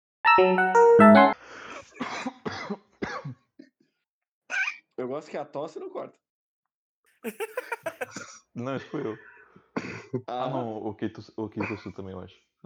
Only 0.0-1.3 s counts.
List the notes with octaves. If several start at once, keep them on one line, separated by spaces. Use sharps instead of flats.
A5 A#5 E6
F#3
F#5
A#4
G#2 E5 A5
C#4 F#5 G#5 C6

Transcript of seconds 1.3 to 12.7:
Eu gosto que a tosse não corta. Não, esse fui eu. Ah, não, o Kito, o Kito também, eu acho.